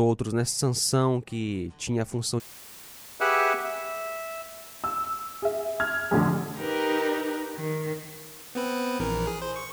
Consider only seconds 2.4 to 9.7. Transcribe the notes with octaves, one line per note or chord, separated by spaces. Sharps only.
G4 G#4 B4 E5 F#5
E5
E6
G#4 E5
F6 G#6
A1 F2 D3
D#4 G4 A#4 B4
D#3
B3 C4 B4
A#1 E3 A#4
G#4
C5
C#6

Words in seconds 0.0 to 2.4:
outros, né? Sansão, que tinha a função